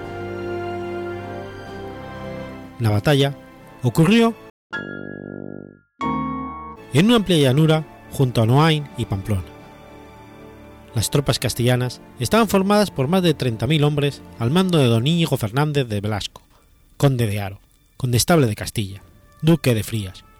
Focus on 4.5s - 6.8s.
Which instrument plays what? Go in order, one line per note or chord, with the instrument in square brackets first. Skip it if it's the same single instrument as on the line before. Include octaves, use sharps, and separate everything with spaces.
[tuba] G1 [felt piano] F6 G#6
[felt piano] D2 D#3 A#5 [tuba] C4 [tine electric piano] C#6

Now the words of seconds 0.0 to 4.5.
La batalla ocurrió